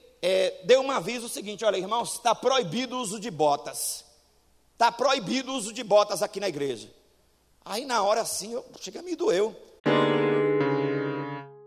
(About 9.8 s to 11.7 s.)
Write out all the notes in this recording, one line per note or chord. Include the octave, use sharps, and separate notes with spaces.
D3 G#3 A#3 B3 D4 D#4 G4 B4
C#3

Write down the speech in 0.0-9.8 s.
é, deu um aviso seguinte: olha, irmãos, está proibido o uso de botas. Está proibido o uso de botas aqui na igreja. Aí na hora assim, eu, chega me doeu.